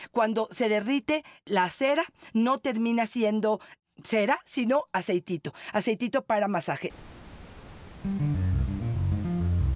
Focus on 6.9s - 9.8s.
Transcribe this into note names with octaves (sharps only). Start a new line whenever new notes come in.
G3
D3
F#2
C2
G2
A#2
F#1
G#2
F3
F2
C2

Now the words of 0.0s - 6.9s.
Cuando se derrite la cera, no termina siendo cera, sino aceitito. Aceitito para masaje.